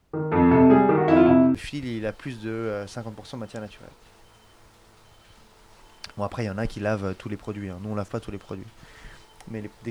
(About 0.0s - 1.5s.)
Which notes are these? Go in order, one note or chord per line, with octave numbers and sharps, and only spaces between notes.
D#3
F2 A4
C3 A4
G3 G#4
D#3 G4
F#4
F2 E4
F4
C3 E4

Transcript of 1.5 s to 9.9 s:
fil il a plus de euh, 50% de matière naturelle. Bon après il y en a qui lavent euh, tous les produits, hein. nous on lave pas tous les produits. Mais dès